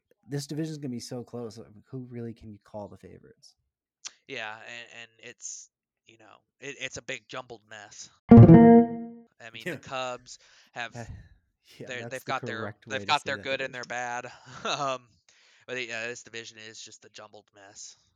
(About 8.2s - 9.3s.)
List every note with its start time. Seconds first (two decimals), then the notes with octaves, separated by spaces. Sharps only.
8.31 A#3
8.37 A#2
8.43 F3
8.48 E3
8.54 A#3